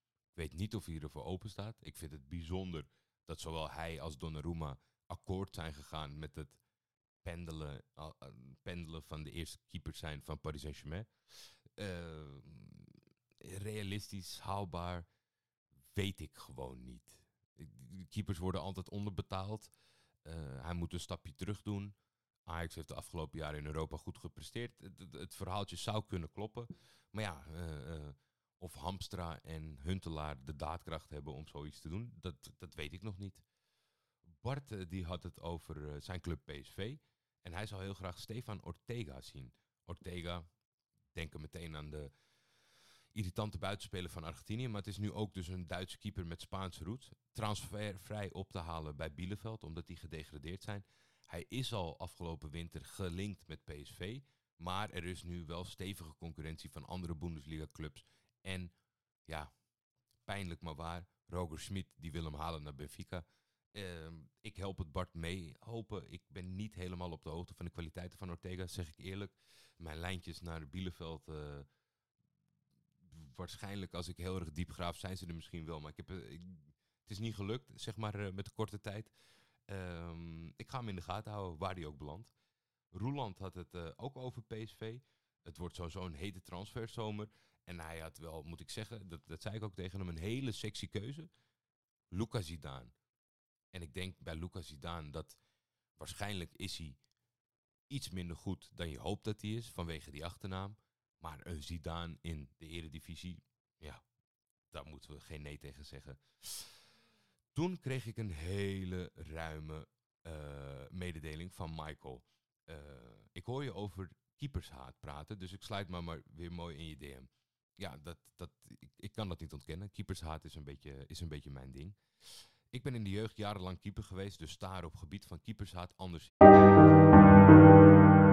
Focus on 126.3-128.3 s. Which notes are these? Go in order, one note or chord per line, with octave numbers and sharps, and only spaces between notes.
G2 D#4 G4
D#3
G2
D#3